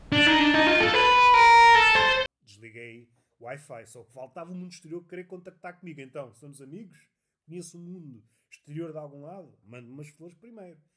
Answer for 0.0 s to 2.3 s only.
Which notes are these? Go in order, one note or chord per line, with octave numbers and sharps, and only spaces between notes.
D4
D#4
D4
D#4
F4
A4
B4
A#4
A4
C5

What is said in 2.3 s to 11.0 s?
Desliguei o Wi-Fi. Só que faltava o mundo exterior querer contactar comigo. Então, somos amigos? Conheço o mundo exterior de algum lado? Mando umas flores primeiro.